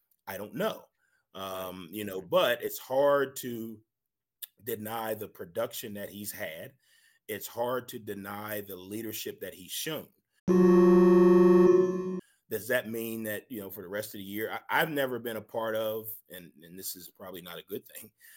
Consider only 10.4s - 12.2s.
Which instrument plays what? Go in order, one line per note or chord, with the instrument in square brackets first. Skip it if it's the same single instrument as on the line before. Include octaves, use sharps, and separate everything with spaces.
[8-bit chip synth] F#3 F4 F#4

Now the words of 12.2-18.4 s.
Does that mean that, you know, for the rest of the year, I, have never been a part of, and, and this is probably not a good thing.